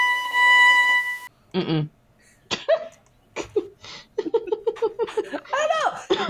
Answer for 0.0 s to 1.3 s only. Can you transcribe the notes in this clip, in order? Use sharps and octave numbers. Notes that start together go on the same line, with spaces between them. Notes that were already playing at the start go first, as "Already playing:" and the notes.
Already playing: B5
B5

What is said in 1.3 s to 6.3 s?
mm I know.